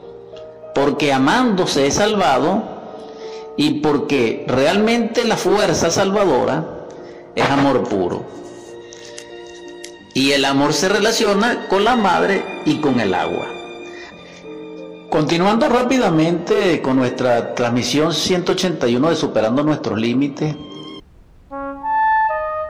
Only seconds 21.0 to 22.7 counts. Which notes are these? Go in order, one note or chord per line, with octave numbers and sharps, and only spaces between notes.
C#4
A5
D#5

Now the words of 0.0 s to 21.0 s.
Porque amándose es salvado y porque realmente la fuerza salvadora es amor puro. Y el amor se relaciona con la madre y con el agua. Continuando rápidamente con nuestra transmisión 181 de Superando nuestros Límites,